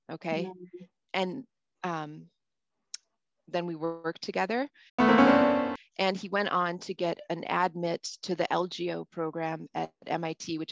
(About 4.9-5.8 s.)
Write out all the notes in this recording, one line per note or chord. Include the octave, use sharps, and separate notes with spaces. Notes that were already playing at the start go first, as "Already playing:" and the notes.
A3 B3
A#3 C4
B3 C#4
C4 D4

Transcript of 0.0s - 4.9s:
Okay. Mm-hmm. And um, then we worked together